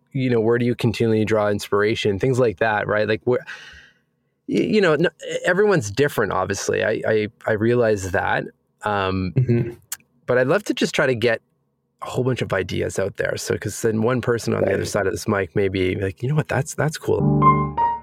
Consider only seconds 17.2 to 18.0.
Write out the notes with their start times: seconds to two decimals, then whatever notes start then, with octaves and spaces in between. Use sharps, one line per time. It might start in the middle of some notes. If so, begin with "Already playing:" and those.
Already playing: D2 D3 G3
17.42 C6
17.77 A#5